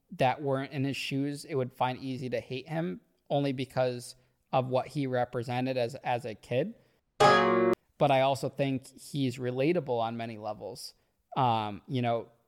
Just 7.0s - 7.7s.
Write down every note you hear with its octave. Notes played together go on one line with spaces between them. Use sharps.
A#2 F#3 G#4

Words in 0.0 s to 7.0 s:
that weren't in his shoes, it would find easy to hate him only because of what he represented as as a kid.